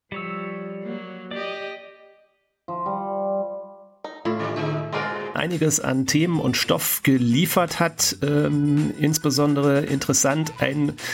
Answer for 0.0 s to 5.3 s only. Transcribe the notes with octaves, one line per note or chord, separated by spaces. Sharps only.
F3 G3 C#5 E6
F#3 A#3
G4 D5 D#5
F3
G3
D#4
A2 E4 F4
D#3 G3 D4
D3 G#3 D#4 E5
A2 G#3 C4 F4 F#4 G#4 A#4 D5